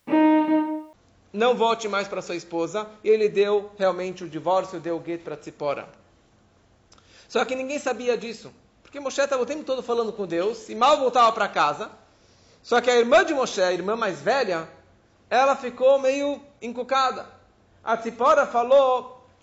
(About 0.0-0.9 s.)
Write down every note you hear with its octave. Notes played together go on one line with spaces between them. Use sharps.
D#4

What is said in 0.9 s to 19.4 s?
não volte mais para sua esposa. E ele deu realmente o divórcio, deu o gueto para Tzipora. Só que ninguém sabia disso. Porque Moshe estava o tempo todo falando com Deus e mal voltava para casa. Só que a irmã de Moshe, a irmã mais velha, ela ficou meio encucada. A Tzipora falou,